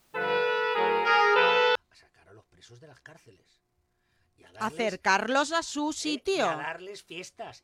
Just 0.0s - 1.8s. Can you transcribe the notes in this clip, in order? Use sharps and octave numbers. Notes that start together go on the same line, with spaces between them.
G2 D3 F3 A4 B4
A2 F#3 G#4 A#4
G#4 A#4
A#2 F3 A4 B4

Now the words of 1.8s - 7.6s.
A sacar a los presos de las cárceles. Y a darles, Acercarlos a su eh, y sitio. a darles fiestas.